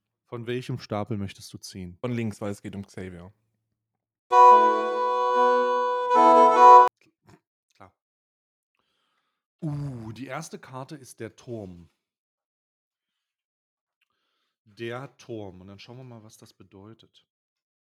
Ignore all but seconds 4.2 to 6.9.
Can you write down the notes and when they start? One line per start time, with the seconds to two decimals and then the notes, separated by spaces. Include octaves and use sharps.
4.32 F#4 B4
4.51 A3 E4
5.34 B3 F#4
6.10 B4
6.15 B3 E4 A4
6.36 A4
6.50 A4
6.55 F#4 B4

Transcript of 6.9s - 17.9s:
Klar. Uh, die erste Karte ist der Turm. Der Turm. Und dann schauen wir mal, was das bedeutet.